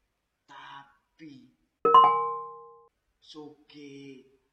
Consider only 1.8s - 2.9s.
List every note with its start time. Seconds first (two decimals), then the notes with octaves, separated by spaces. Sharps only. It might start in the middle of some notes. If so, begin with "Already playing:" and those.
1.85 A#4
1.94 C6
2.04 G#5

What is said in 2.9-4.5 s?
sugih